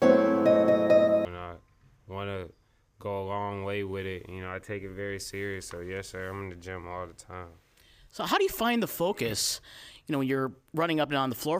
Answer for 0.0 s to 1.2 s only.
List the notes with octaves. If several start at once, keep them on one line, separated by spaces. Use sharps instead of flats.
G#2 F#3 A3 C4 E4 C#5
D#5
D#5
D#5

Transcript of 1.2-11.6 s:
and I want to go a long way with it. You know, I take it very serious. So yes, sir. I'm in the gym all the time. So how do you find the focus? You know, when you're running up and down the floor